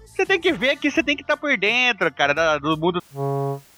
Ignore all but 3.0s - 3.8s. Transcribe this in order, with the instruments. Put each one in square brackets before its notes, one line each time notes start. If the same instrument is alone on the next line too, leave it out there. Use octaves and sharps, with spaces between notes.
[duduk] C#3